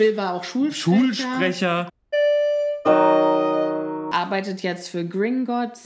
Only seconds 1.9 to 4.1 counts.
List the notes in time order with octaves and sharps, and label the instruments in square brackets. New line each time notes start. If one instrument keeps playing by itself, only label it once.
[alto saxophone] D5
[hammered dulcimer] D#3 F#3 [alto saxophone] D#5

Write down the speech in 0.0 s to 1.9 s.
Bill war auch Schulsprecher. Schulsprecher.